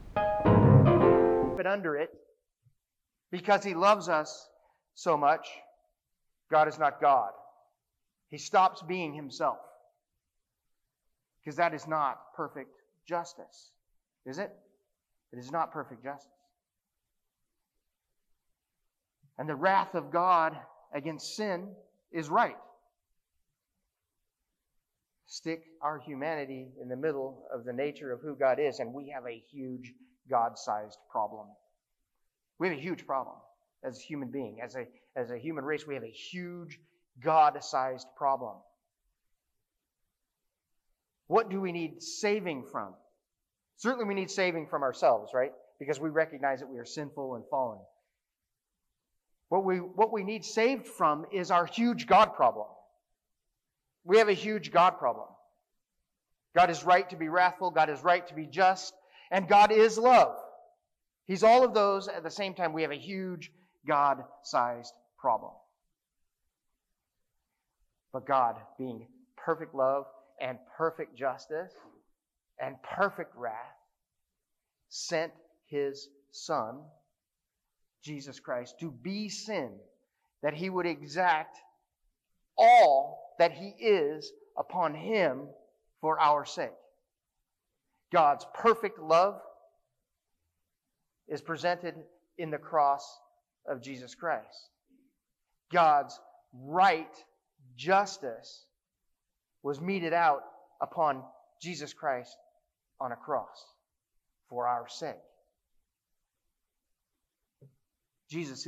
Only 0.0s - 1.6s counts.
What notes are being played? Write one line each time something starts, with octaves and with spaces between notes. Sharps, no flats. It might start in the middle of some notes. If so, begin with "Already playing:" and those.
D#5 G#5
A#1 G#2 E4 B4 A#5
G#1 C#2 C3
E4 F4 D5 D#5
C4 F4 G4 A4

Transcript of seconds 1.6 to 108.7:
it under it because He loves us so much, God is not God. He stops being Himself. Because that is not perfect justice. Is it? It is not perfect justice. And the wrath of God against sin is right stick our humanity in the middle of the nature of who God is, and we have a huge God sized problem. We have a huge problem as a human being. As a, as a human race, we have a huge God sized problem. What do we need saving from? Certainly, we need saving from ourselves, right? Because we recognize that we are sinful and fallen. What we, what we need saved from is our huge God problem. We have a huge God problem. God is right to be wrathful. God is right to be just. And God is love. He's all of those at the same time. We have a huge God sized problem. But God, being perfect love and perfect justice and perfect wrath, sent his Son, Jesus Christ, to be sin, that he would exact all that he is upon him for our sake. God's perfect love is presented in the cross of Jesus Christ. God's right justice was meted out upon Jesus Christ on a cross for our sake. Jesus